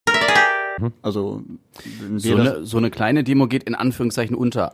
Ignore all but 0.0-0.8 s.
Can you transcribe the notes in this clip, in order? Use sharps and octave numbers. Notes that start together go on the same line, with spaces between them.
A#4
E5
D5
G#4
G4